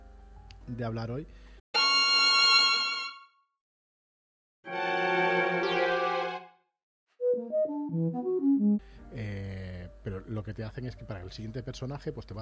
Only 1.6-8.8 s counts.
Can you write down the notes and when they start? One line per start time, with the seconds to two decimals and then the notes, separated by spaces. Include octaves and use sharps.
1.74 C#6 F6
4.69 F3 F#4 A#4 C#5 F#5 G5 A5
5.63 G4 C5 F#5 G#5
7.20 B4
7.35 A#3
7.51 D#5
7.67 D4
7.90 E3
8.12 B3
8.24 F#4
8.40 C#4
8.58 G#3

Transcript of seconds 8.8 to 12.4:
eh, pero lo que te hacen es que para el siguiente personaje pues te va